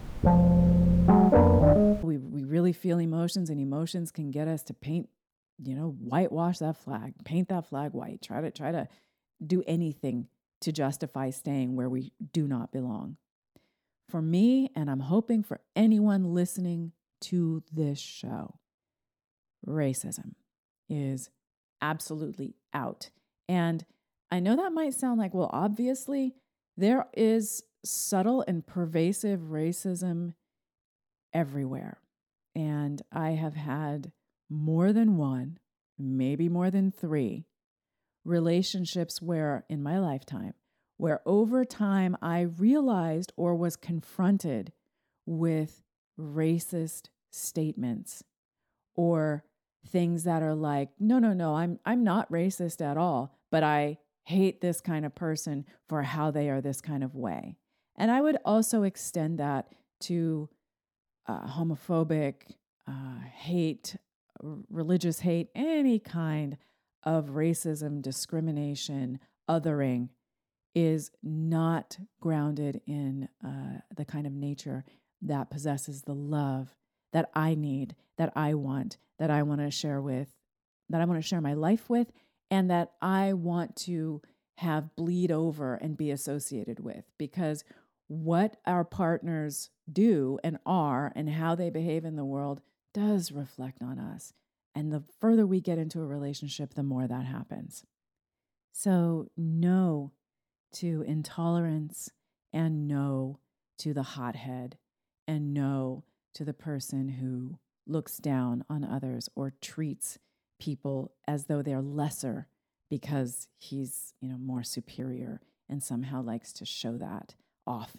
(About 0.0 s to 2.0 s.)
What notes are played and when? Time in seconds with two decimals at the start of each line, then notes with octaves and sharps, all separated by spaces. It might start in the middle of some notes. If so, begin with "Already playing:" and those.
0.23 E1 F3
1.08 F#3 G#3
1.32 F2 A#3 B3 D4
1.59 F#1 D#3 D4
1.76 G#3